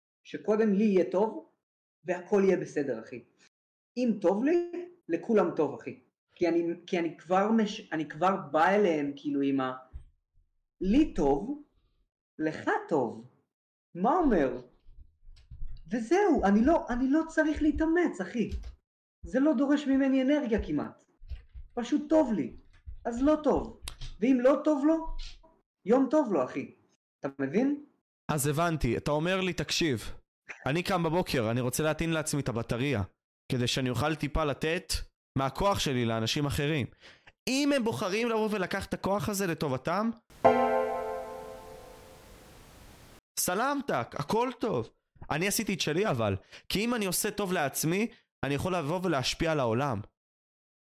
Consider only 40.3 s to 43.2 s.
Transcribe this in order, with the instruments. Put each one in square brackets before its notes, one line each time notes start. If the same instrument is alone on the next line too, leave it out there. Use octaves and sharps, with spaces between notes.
[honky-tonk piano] B3 A4 C5 E5 F5 G5